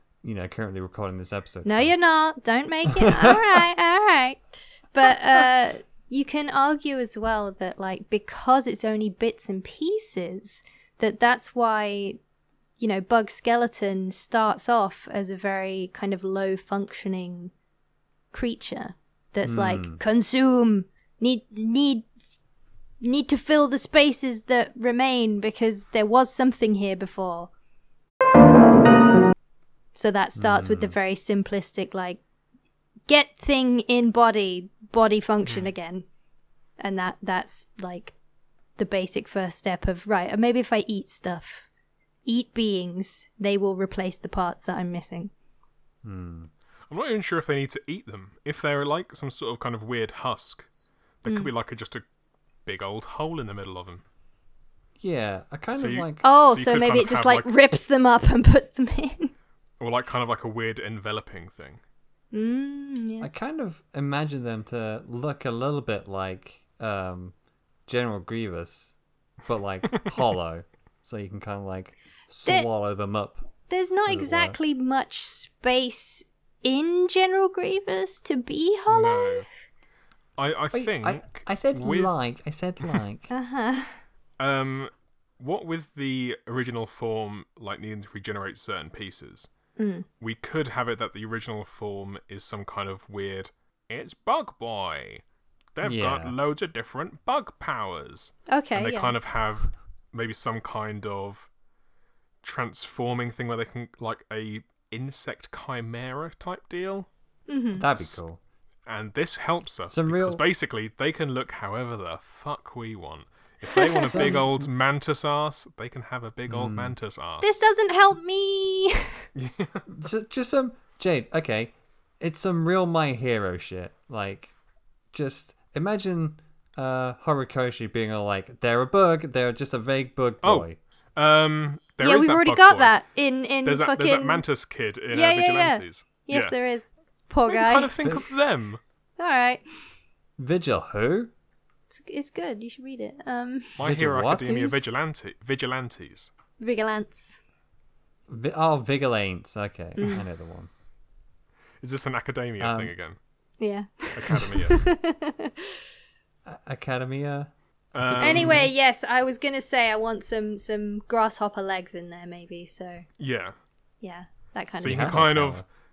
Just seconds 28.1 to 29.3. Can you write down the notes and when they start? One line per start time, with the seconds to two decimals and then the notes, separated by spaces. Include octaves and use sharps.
28.21 C5
28.34 D#2 D#3 A#3 D4 F4 B4
28.53 A#3 B3 C#4 E4 A4
28.72 C#2 C3
28.85 A#3 A#5 D#6 F#6
29.14 F#3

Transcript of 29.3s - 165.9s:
So that starts with the hmm. very simplistic, like, get thing in body body function hmm. again. And that that's like the basic first step of right or maybe if i eat stuff eat beings they will replace the parts that i'm missing I'm not even sure if they need to eat them. If they're like some sort of kind of weird husk, there Hmm. could be like a, just a big old hole in the middle of them. Yeah, I kind So of you- like. oh So so, maybe it just like, like- rips them up and puts them in Or like kind of like a weird enveloping thing. mm, I kind of imagine them to look a little bit like um, General Grievous, but like hollow, so you can kind of like There- swallow them up. there's not as it were. exactly much space in general grievous to be hollow No. I, I Wait, think I, I said with, like. I said like. uh-huh um what with the original form like needing to regenerate certain pieces, we could have it that the original form is some kind of weird it's bug boy. They've Yeah. got loads of different bug powers. okay and they yeah. kind of have maybe some kind of transforming thing where they can like a insect chimera type deal That'd be cool. and this helps us Some because real- basically they can look however the fuck we want. If they want a big old mantis ass, they can have a big old Hmm. mantis ass. This doesn't help me. just, just some Jade. Okay, it's some real My Hero shit. Like, just imagine uh Horikoshi being all like, "They're a bug. They're just a vague bug Oh, boy." Um, there yeah, is we've that already got boy. that in in There's that, fucking. there's that mantis kid in Yeah, uh, yeah, yeah. Vigilantes. yes, yeah. there is. Poor Maybe guy. kind of think of them. All right, Vigil who? it's, it's good. You should read it. Um, My Hero Academia Vigilante Vigilantes. Vigilance. Vi- oh, Vigilantes. Okay, Mm. I know the one. Is this an academia Um, thing again? Yeah. Academia. A- Academia. Um, anyway, yes, I was gonna say I want some some grasshopper legs in there, maybe. So yeah. yeah, that kind So of So you can kind of